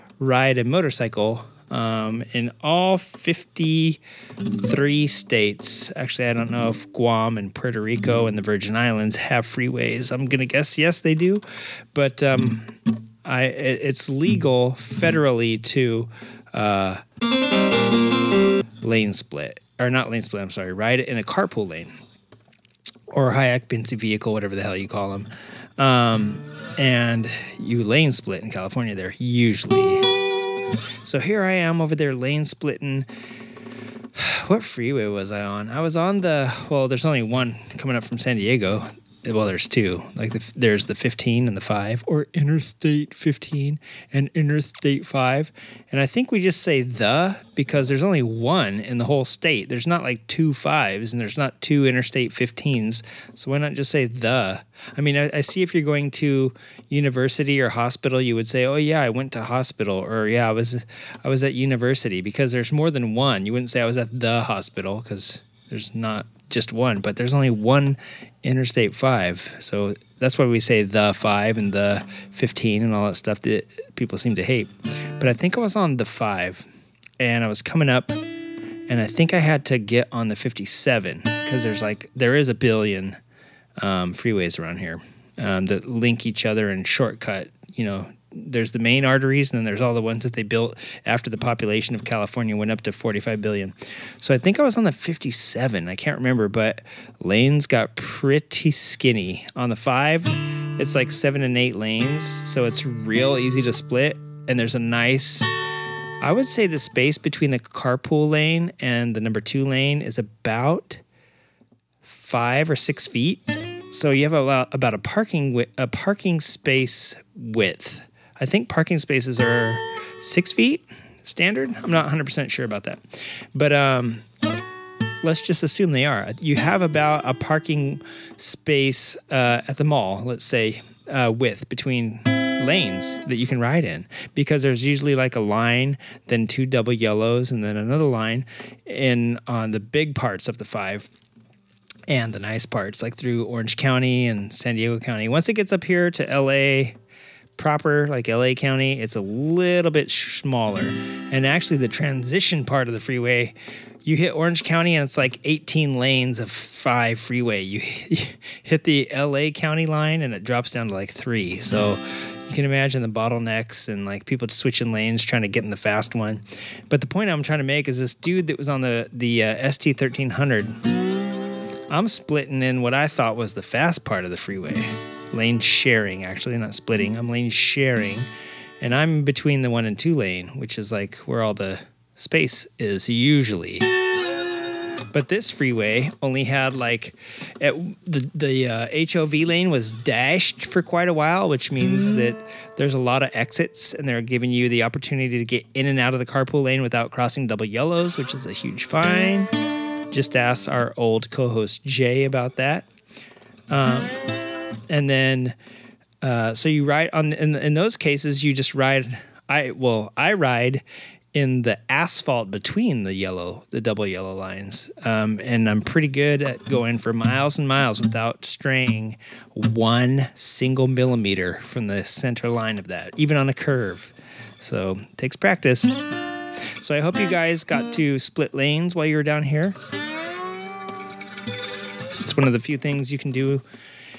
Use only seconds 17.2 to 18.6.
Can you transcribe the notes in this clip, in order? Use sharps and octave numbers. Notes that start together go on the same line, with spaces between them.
A#3
C4
D4
G3 C4 D#4
A#2 A#3 D4
A#2 A#3
A#3 C4
G3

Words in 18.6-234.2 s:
lane split, or not lane split, I'm sorry, ride in a carpool lane or a high occupancy vehicle, whatever the hell you call them. Um, and you lane split in California there, usually. So here I am over there lane splitting. What freeway was I on? I was on the, well, there's only one coming up from San Diego well, there's two. Like the, there's the 15 and the 5, or Interstate 15 and Interstate 5. And I think we just say the because there's only one in the whole state. There's not like two fives and there's not two Interstate 15s. So why not just say the? I mean, I, I see if you're going to university or hospital, you would say, "Oh yeah, I went to hospital," or "Yeah, I was I was at university," because there's more than one. You wouldn't say I was at the hospital because there's not just one, but there's only one Interstate 5. So that's why we say the 5 and the 15 and all that stuff that people seem to hate. But I think I was on the 5 and I was coming up and I think I had to get on the 57 because there's like, there is a billion um, freeways around here um, that link each other and shortcut, you know, there's the main arteries, and then there's all the ones that they built after the population of California went up to 45 billion. So I think I was on the 57. I can't remember, but lanes got pretty skinny. On the five, it's like seven and eight lanes, so it's real easy to split. And there's a nice, I would say the space between the carpool lane and the number two lane is about five or six feet. So you have about, a parking a parking space width I think parking spaces are six feet standard. I'm not 100% sure about that. But um, let's just assume they are. You have about a parking space uh, at the mall, let's say, uh, width between lanes that you can ride in because there's usually like a line, then two double yellows, and then another line in on the big parts of the five and the nice parts, like through Orange County and San Diego County. Once it gets up here to LA, proper like LA County, it's a little bit smaller. And actually, the transition part of the freeway, you hit Orange County and it's like 18 lanes of five freeway. You, hit the LA County line and it drops down to like three. So you can imagine the bottlenecks and like people switching lanes trying to get in the fast one. But the point I'm trying to make is this dude that was on the the uh, ST 1300. I'm splitting in what I thought was the fast part of the freeway, lane sharing. Actually, not splitting. I'm lane sharing, and I'm between the one and two lane, which is like where all the space is usually. But this freeway only had like at the the uh, HOV lane was dashed for quite a while, which means that there's a lot of exits, and they're giving you the opportunity to get in and out of the carpool lane without crossing double yellows, which is a huge fine. Just ask our old co-host Jay about that. Um, and then, uh, so you ride on in, in those cases, you just ride. I well, I ride in the asphalt between the yellow, the double yellow lines. Um, and I'm pretty good at going for miles and miles without straying one single millimeter from the center line of that, even on a curve. So it takes practice. So I hope you guys got to split lanes while you were down here. It's one of the few things you can do